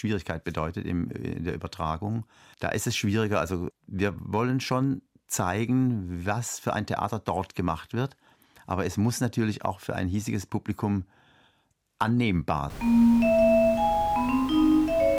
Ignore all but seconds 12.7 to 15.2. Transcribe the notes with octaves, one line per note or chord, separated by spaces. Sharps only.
A#3
E5
E5
G#5
B3
C4
D#4
E5
C#5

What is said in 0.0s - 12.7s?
Schwierigkeit bedeutet in der Übertragung. Da ist es schwieriger. Also wir wollen schon zeigen, was für ein Theater dort gemacht wird. Aber es muss natürlich auch für ein hiesiges Publikum annehmbar